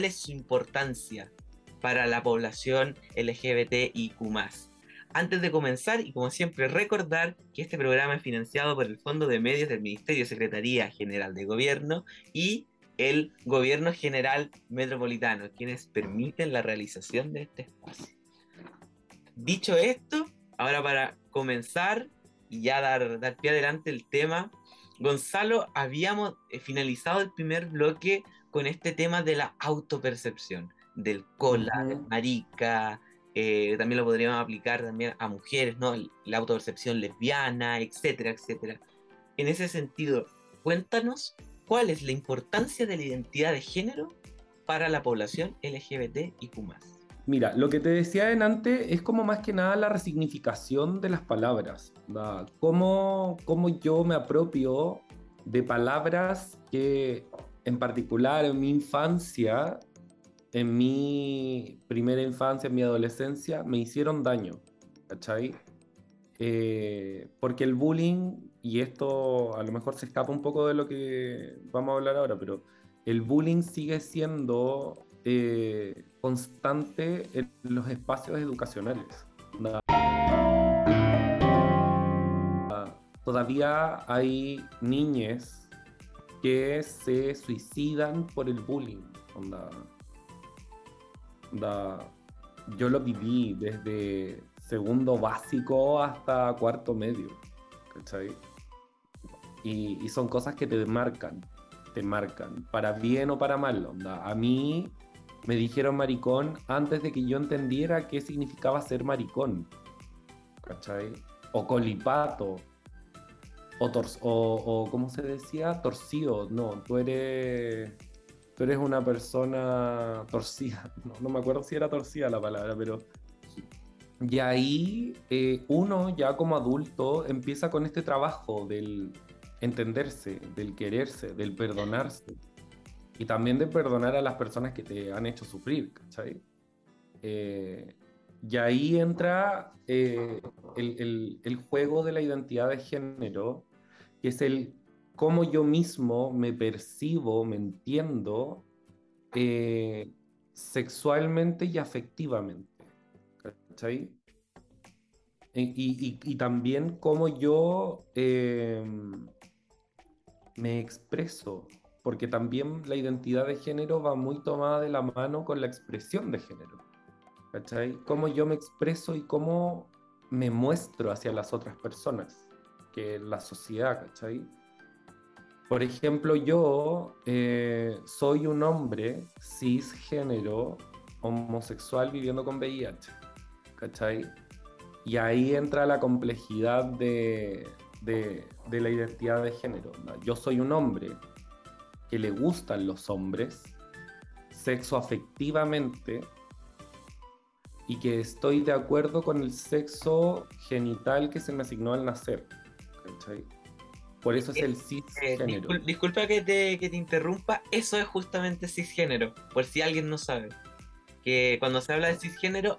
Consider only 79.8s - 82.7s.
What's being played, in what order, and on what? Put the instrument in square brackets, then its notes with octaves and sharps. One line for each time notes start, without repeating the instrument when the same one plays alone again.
[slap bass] D2 C3 [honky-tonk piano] F5 A#5
[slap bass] B1 [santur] E4 D5 E5
[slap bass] D2 C#3 [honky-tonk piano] A2
[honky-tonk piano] D#5 [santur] G5
[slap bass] F#2 D#3 F3 [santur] C4 G4 C#5
[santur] F4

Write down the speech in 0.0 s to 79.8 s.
es su importancia para la población LGBTIQ. Antes de comenzar, y como siempre, recordar que este programa es financiado por el Fondo de Medios del Ministerio Secretaría General de Gobierno y el gobierno general metropolitano, quienes permiten la realización de este espacio. Dicho esto, ahora para comenzar y ya dar, dar pie adelante el tema, Gonzalo, habíamos eh, finalizado el primer bloque con este tema de la autopercepción, del cola, marica, eh, también lo podríamos aplicar también a mujeres, ¿no? La autopercepción lesbiana, etcétera, etcétera. En ese sentido, cuéntanos cuál es la importancia de la identidad de género para la población LGBT y Q. Mira, lo que te decía en antes es como más que nada la resignificación de las palabras. Cómo, cómo yo me apropio de palabras que en particular en mi infancia, en mi primera infancia, en mi adolescencia, me hicieron daño. ¿Cachai? Eh, porque el bullying, y esto a lo mejor se escapa un poco de lo que vamos a hablar ahora, pero el bullying sigue siendo eh, constante en los espacios educacionales.